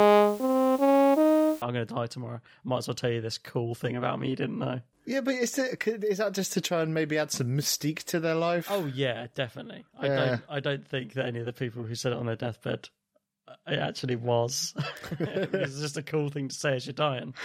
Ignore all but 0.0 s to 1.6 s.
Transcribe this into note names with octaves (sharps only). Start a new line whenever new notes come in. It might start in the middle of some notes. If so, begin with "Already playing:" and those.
Already playing: G#3
C4
C#4
D#4